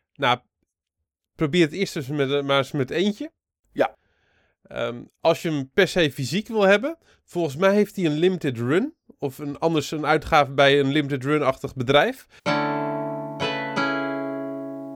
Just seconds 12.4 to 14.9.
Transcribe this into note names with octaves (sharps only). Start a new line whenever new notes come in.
D3 A3 C#4 E4 A5
C#3 A3 B4 E5 A5
C#4 E4 G#4